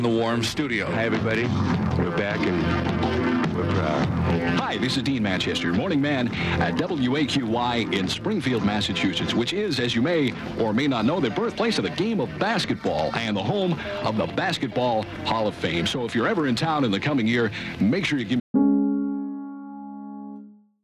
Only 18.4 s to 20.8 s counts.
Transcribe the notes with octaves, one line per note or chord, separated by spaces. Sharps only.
G#3 C#4